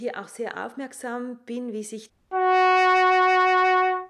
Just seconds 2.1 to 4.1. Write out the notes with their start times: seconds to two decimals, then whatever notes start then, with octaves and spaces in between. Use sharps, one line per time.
2.34 F#4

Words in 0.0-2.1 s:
hier auch sehr aufmerksam bin, wie sich